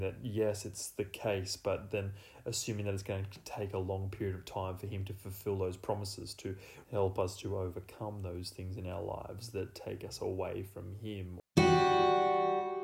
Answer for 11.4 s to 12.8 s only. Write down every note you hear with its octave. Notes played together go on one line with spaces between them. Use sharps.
G3 F#4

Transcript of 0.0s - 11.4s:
that yes it's the case but then assuming that it's going to take a long period of time for him to fulfill those promises to help us to overcome those things in our lives that take us away from him